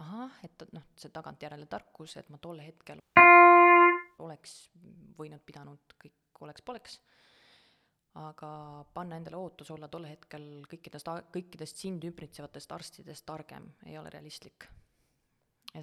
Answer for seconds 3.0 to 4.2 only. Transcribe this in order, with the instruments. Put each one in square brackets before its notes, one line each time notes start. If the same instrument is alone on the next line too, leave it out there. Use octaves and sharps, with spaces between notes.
[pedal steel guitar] F4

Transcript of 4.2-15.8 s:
oleks võinud, pidanud, kõik oleks-poleks, aga panna endale ootus olla tol hetkel kõikidest, kõikidest sind ümbritsevatest arstidest targem ei ole realistlik. ja